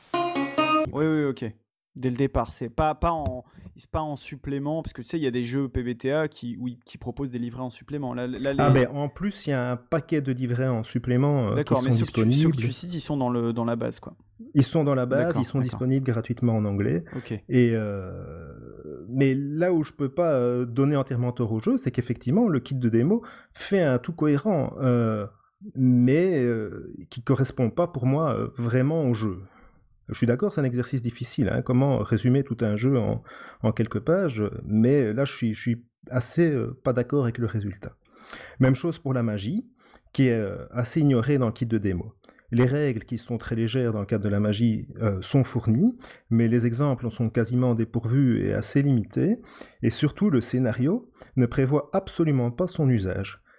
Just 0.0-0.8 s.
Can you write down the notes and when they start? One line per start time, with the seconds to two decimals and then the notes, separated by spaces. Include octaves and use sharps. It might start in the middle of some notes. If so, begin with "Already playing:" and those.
0.14 F4
0.35 C#4
0.58 D#4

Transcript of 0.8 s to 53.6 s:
D'accord, oui, oui, ok. Dès le départ, c'est pas, pas, en, pas en supplément, parce que tu sais, il y a des jeux PBTA qui, oui, qui proposent des livrets en supplément. Là, Ah, ben en plus, il y a un paquet de livrets en supplément euh, D'accord, mais sont disponibles. Ceux que tu cites, ils sont dans, le, dans la base, quoi. Ils sont dans la base, ils sont disponibles gratuitement en anglais. Ok. Et euh, mais là où je peux pas euh, donner entièrement tort au jeu, c'est qu'effectivement, le kit de démo fait un tout cohérent. Euh, mais euh, qui correspond pas pour moi euh, vraiment au jeu. Je suis d'accord, c'est un exercice difficile. Hein, comment résumer tout un jeu en, quelques pages Mais là, je suis, je suis assez pas d'accord avec le résultat. Même chose pour la magie, qui est assez ignorée dans le kit de démo. Les règles, qui sont très légères dans le cadre de la magie, sont fournies, mais les exemples en sont quasiment dépourvus et assez limités. Et surtout, le scénario ne prévoit absolument pas son usage